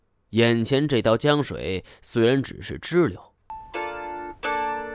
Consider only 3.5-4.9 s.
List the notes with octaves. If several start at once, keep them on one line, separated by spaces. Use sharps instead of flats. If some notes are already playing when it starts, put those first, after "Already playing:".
Already playing: A5
A#3 D4 F4 A4
A#3 D4 A4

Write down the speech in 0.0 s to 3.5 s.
眼前这条江水虽然只是支流，